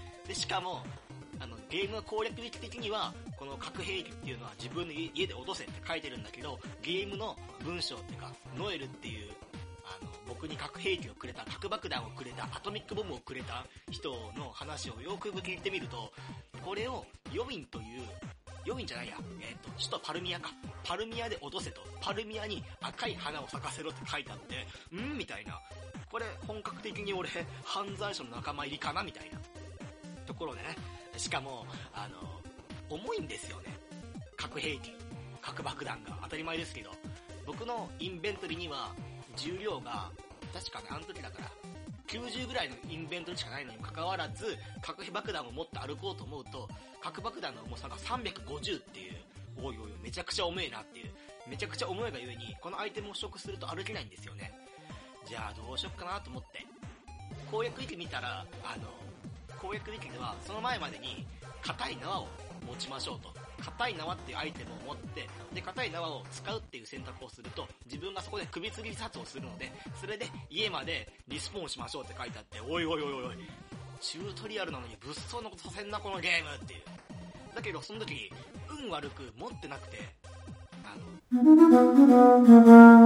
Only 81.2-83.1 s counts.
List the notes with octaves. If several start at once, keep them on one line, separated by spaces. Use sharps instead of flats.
B3
D#4
E4
B3
C#4
B3
A#3
A#3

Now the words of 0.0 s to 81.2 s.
で、しかも、あの、ゲームの攻略劇的には、この核兵器っていうのは自分の家家で落とせって書いてるんだけど、ゲームの文章っていうか、ノエルっていう、あの、僕に核兵器をくれた、核爆弾をくれた、アトミックボムをくれた人の話をよく聞いてみると、これをヨミンという、ヨミンじゃないや、えっ、と、首都パルミアか。パルミアで落とせと。パルミアに赤い花を咲かせろって書いてあって、ん？みたいな。これ本格的に俺、犯罪者の仲間入りかな？みたいな。ところでね。しかも、あの、重いんですよね。核兵器。核爆弾が。当たり前ですけど。僕のインベントリには、重量が、確かね、あの時だから、90ぐらいのインベントリしかないのにもかかわらず、核爆弾を持って歩こうと思うと、核爆弾の重さが350っていう、おいおいめちゃくちゃ重いなっていう。めちゃくちゃ重いがゆえに、このアイテムを取得すると歩けないんですよね。じゃあどうしよっかなと思って。攻略域見たら、あの、攻略域ではその前までに硬い縄を持ちましょうと。硬い縄っていうアイテムを持って、で、硬い縄を使うっていう選択をすると、自分がそこで首吊り殺をするので、それで家までリスポーンしましょうって書いてあって、おいおいおいおい、チュートリアルなのに物騒なことさせんなこのゲームっていう。だけど、その時、運悪く持ってなくて、あの、